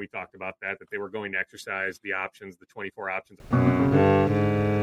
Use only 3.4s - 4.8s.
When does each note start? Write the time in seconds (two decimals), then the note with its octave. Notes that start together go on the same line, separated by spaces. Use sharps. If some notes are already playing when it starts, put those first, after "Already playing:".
3.53 F#2 B2
3.66 B2
3.80 C#3
3.92 G2 D3
4.32 G#2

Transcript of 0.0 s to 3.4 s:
We talked about that, that they were going to exercise the options, the 24 options